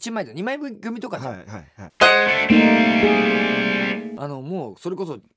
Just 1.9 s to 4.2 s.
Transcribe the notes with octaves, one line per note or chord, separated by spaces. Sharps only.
G#3 C5 D#5 F#5
A3 D4
G3 A3 A#3 C4 D#4
G#4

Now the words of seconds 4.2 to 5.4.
あのもうそれこそ